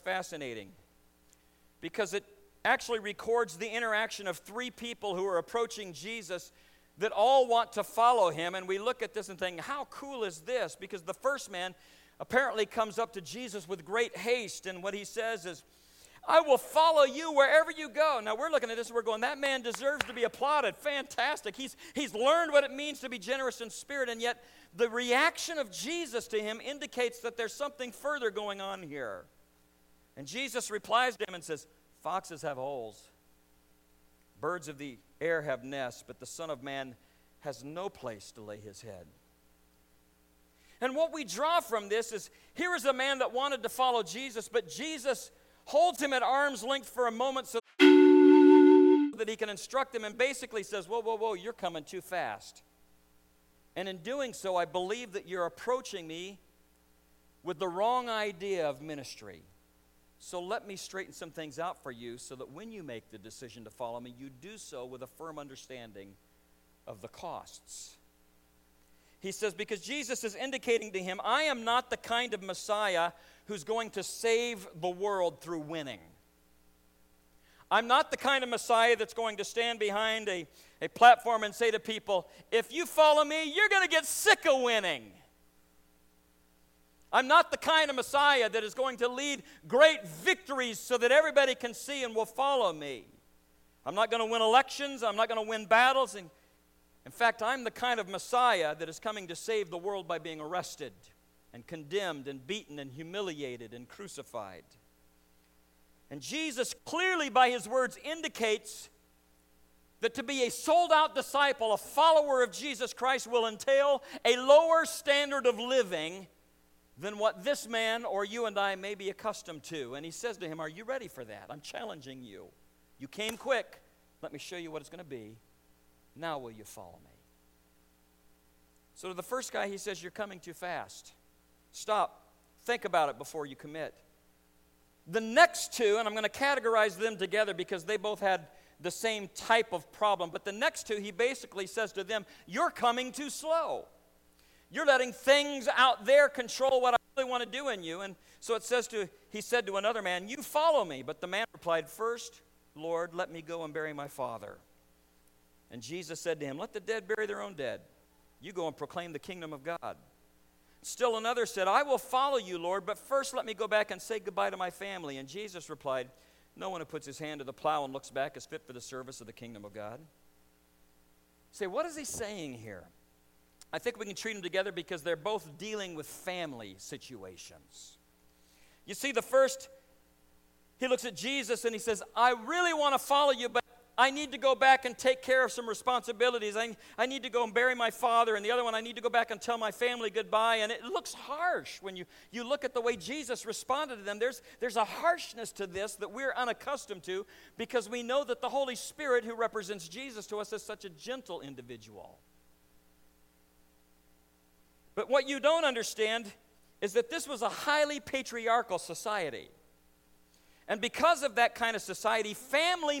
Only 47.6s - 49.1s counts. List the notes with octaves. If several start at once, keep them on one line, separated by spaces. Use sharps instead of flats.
D4 F#4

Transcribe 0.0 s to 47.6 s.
fascinating because it actually records the interaction of three people who are approaching Jesus that all want to follow him. And we look at this and think, how cool is this? Because the first man apparently comes up to Jesus with great haste, and what he says is, I will follow you wherever you go. Now we're looking at this we're going, that man deserves to be applauded. Fantastic. He's, he's learned what it means to be generous in spirit, and yet the reaction of Jesus to him indicates that there's something further going on here. And Jesus replies to him and says, Foxes have holes, birds of the air have nests, but the Son of Man has no place to lay his head. And what we draw from this is here is a man that wanted to follow Jesus, but Jesus holds him at arm's length for a moment so